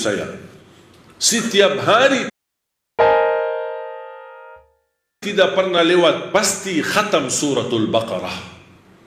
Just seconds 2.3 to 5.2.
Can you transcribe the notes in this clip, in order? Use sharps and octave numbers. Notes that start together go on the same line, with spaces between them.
A#4 C5 D#5 G#5 A5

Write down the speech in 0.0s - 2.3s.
saya. Setiap hari